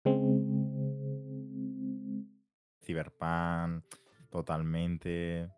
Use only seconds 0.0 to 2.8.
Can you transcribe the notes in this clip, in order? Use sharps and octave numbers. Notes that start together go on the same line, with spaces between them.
C#3 G#3 C4